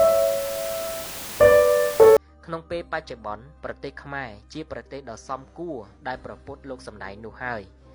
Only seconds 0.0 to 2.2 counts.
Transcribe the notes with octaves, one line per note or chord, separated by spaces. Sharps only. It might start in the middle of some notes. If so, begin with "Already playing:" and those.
Already playing: C#5 E5
B4 D5
A4 C#5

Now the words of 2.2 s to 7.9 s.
ក្នុងពេលបច្ចុប្បន្នប្រទេសខ្មែរជាប្រទេសដ៏សមគួរដែលព្រះពុទ្ធលោកសម្ដែងនោះហើយ